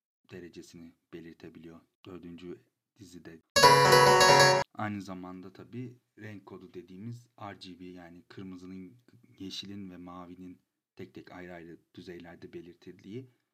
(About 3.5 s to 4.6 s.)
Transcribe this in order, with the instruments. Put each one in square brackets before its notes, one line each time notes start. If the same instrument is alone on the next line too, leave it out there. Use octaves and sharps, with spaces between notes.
[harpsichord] C#5
C#3 B4
F#3
B4
F#3
C#5
C#3
C#5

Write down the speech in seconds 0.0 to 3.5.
derecesini belirtebiliyor dördüncü dizide.